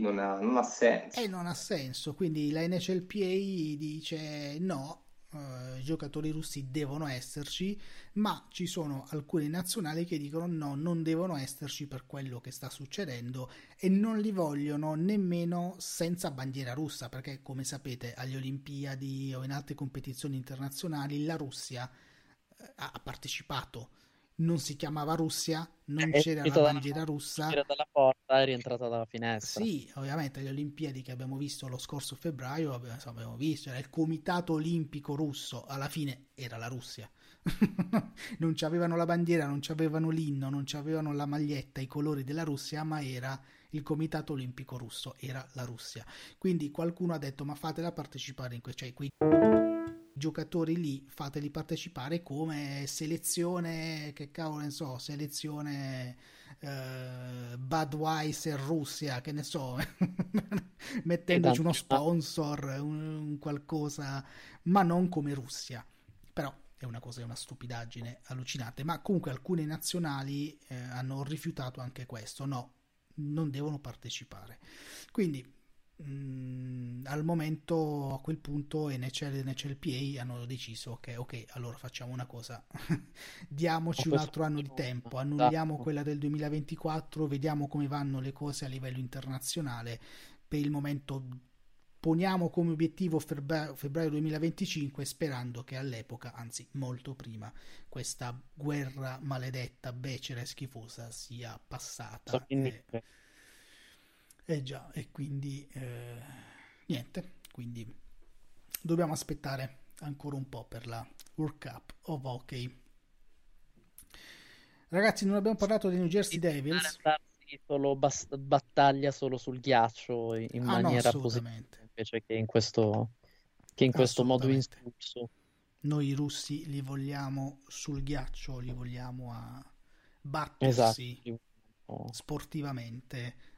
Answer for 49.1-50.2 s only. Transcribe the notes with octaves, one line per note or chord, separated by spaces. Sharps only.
D#3
E4
A3
E4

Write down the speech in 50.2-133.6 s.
giocatori lì fateli partecipare come selezione, che cavolo ne so, selezione eh, Budweiser Russia, che ne so, mettendoci uno sponsor, un, un qualcosa, ma non come Russia. Però è una cosa, è una stupidaggine allucinante, ma comunque alcune nazionali eh, hanno rifiutato anche questo, no, non devono partecipare. Quindi mh, mm, al momento a quel punto NHL e NCLPA hanno deciso che ok, allora facciamo una cosa, diamoci un altro anno di tempo, annulliamo quella del 2024, vediamo come vanno le cose a livello internazionale. Per il momento poniamo come obiettivo febbraio, febbraio 2025 sperando che all'epoca, anzi molto prima, questa guerra maledetta, becera e schifosa sia passata. E, eh già, e quindi eh, niente, quindi dobbiamo aspettare ancora un po' per la World Cup of Hockey. Ragazzi, non abbiamo parlato dei New Jersey Devils. Solo bast- battaglia solo sul ghiaccio in ah, maniera no, positiva invece che in questo, che in questo modo insulso. Noi russi li vogliamo sul ghiaccio, li vogliamo a battersi esatto. sportivamente